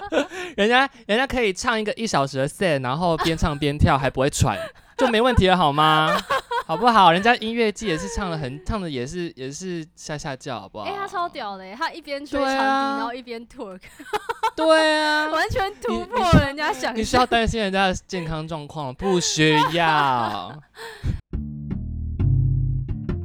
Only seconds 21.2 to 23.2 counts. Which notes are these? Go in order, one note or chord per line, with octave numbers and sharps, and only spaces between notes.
D2
D#1 D#2
G1 C3
A2 D3
F2